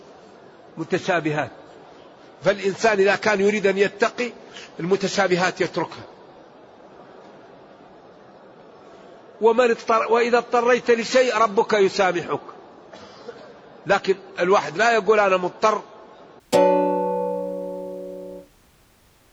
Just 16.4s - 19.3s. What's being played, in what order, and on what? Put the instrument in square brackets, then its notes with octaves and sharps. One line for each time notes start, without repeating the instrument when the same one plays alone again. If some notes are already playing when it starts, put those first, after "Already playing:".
[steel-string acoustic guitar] F#3 D4 B4 A5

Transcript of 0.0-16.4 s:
متشابهات. فالإنسان إذا كان يريد أن يتقي المتشابهات يتركها. ومن اضطر وإذا اضطريت لشيء ربك يسامحك. لكن الواحد لا يقول أنا مضطر